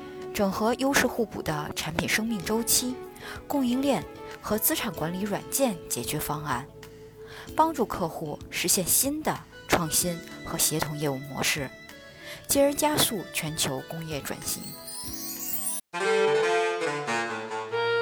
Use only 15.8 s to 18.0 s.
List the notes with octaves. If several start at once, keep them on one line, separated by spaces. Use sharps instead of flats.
F3
G3 A4
D3
E3
F3
E3
D3
A#2
A2
A2
A#2 A#4